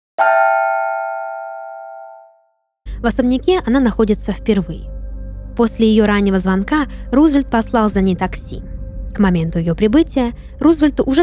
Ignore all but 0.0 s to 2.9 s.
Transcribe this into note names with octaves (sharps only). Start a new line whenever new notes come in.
E5 G5 A5 F6